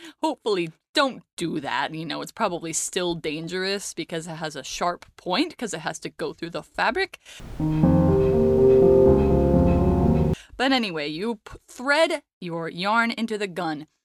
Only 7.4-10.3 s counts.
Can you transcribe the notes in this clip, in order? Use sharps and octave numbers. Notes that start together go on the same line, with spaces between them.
D#3
F2
C3
A#3
C3
F3
C#2
F3
F2
F#3
D#2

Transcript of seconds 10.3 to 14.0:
But anyway, you p- thread your yarn into the gun.